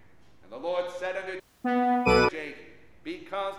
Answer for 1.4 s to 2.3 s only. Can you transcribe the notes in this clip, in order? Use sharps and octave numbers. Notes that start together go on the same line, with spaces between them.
B3
B1 B2 A4 B4 D6 D#7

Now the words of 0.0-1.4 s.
And the Lord said unto